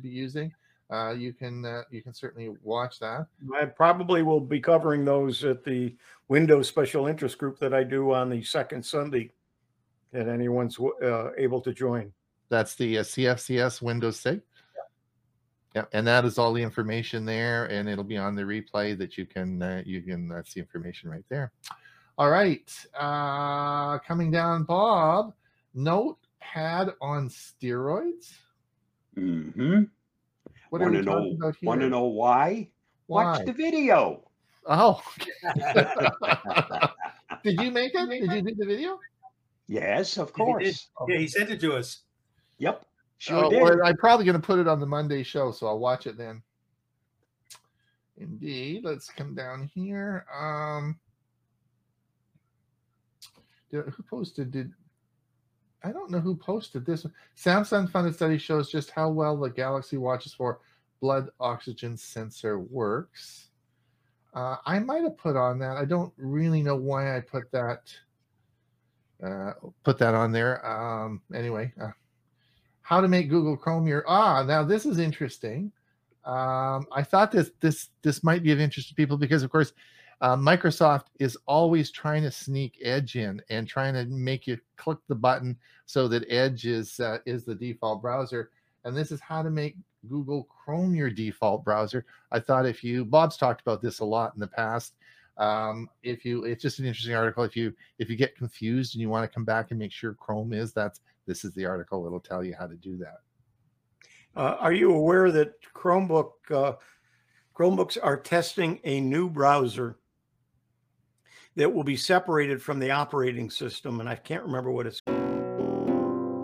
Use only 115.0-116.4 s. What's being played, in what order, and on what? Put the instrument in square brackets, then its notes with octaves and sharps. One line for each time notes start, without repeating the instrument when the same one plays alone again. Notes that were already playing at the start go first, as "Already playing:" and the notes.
[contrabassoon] F#1 [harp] B2 F#3
[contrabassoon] E1 [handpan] G4
[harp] G2 [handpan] C4 F4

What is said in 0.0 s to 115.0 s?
be using. uh, you can uh, you can certainly watch that. I probably will be covering those at the Windows Special Interest Group that I do on the second Sunday that anyone's uh, able to join. That's the uh, CFCS Windows SIG. Yeah, and that is all the information there, and it'll be on the replay that you can uh, you can that's the information right there. All right, uh, coming down, Bob. Notepad on steroids. Mm-hmm. What are Want we to know? talking about here? Want to know why? Why? Watch the video. Oh, did you make it? Did you do the video? Yes, of He did. course. Yeah, he sent it to us. Yep. Sure well, I'm probably going to put it on the Monday show, so I'll watch it then. Indeed. Let's come down here. Um, did, who posted? Did I don't know who posted this. Samsung funded study shows just how well the Galaxy Watch 4's blood oxygen sensor works. Uh, I might have put on that. I don't really know why I put that. Uh, put that on there. Um, anyway, uh, how to make Google Chrome your ah. Now this is interesting. Um, I thought this this this might be of interest to people because, of course, uh, Microsoft is always trying to sneak Edge in and trying to make you click the button so that Edge is uh, is the default browser. And this is how to make Google Chrome your default browser. I thought if you Bob's talked about this a lot in the past. Um, if you it's just an interesting article. If you if you get confused and you want to come back and make sure Chrome is that's this is the article that'll tell you how to do that. Uh, are you aware that Chromebook uh, Chromebooks are testing a new browser that will be separated from the operating system, and I can't remember what it's